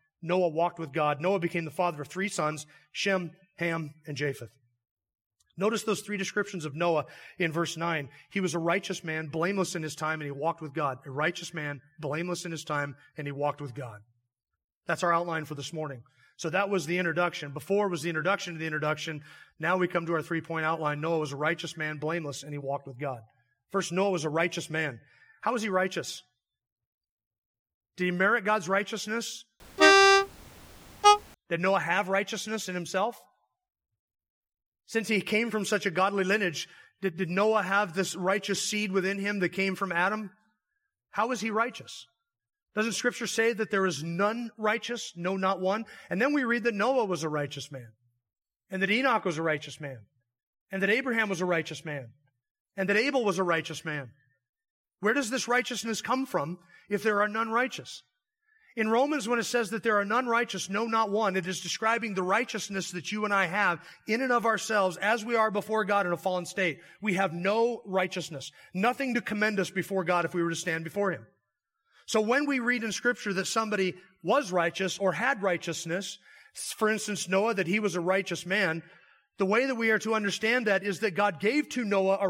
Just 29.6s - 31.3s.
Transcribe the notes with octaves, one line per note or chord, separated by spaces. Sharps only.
D#4 G4
G#4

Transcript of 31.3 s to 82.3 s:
Did Noah have righteousness in himself? Since he came from such a godly lineage, did, did Noah have this righteous seed within him that came from Adam? How was he righteous? Doesn't scripture say that there is none righteous? No, not one. And then we read that Noah was a righteous man. And that Enoch was a righteous man. And that Abraham was a righteous man. And that Abel was a righteous man. Where does this righteousness come from if there are none righteous? In Romans, when it says that there are none righteous, no, not one, it is describing the righteousness that you and I have in and of ourselves as we are before God in a fallen state. We have no righteousness, nothing to commend us before God if we were to stand before Him. So when we read in scripture that somebody was righteous or had righteousness, for instance, Noah, that he was a righteous man, the way that we are to understand that is that God gave to Noah a